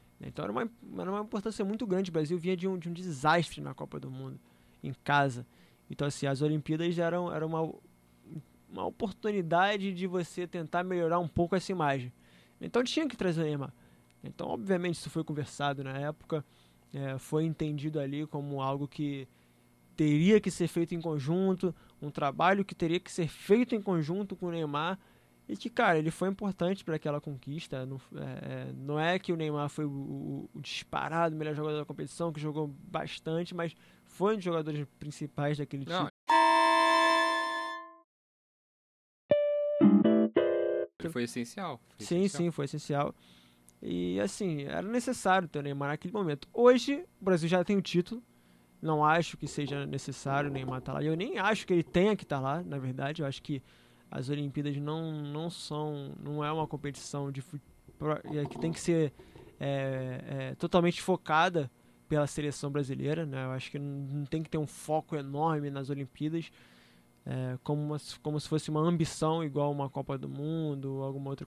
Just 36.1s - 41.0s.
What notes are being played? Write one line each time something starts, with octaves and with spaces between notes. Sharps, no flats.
E4 A#5 C6 A6
D5
G3 G#3 D4 E4
A3 E4 G4 B4 D5 E5
F4 G#4 B4 C5 D5 D#5